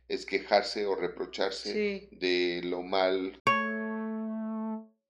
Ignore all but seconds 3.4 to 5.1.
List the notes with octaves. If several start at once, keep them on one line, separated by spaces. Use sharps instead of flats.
A3 C#5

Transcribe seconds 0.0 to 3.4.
es quejarse o reprocharse de lo mal